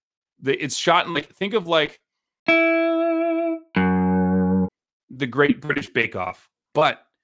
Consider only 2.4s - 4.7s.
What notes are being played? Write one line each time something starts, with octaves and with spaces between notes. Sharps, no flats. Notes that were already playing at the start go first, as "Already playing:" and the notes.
E4
F#2